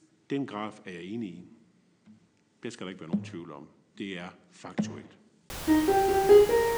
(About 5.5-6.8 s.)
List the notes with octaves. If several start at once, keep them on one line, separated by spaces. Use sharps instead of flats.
D#4
G4
G4
G#4
A#4